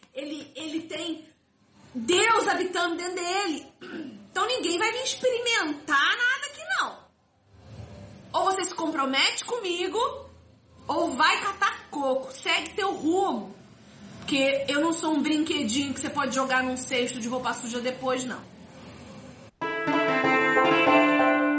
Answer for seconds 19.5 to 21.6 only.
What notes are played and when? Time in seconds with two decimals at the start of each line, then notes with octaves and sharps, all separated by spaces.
19.61 E4 A4 E5 B5
19.87 D4
19.92 E4 A4 E5 B5
20.08 C4
20.24 C4 E4 A4 C5 G5
20.56 E4 A4 C5 G5
20.65 F4
20.71 E4
20.87 D4 C5 E5 G5
21.19 C5 E5 G5